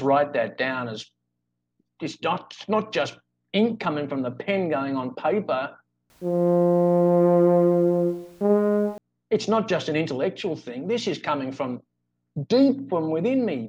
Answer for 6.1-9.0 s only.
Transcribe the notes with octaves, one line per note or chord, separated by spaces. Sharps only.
F3
G#3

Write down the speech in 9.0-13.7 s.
It's not just an intellectual thing. This is coming from deep from within me,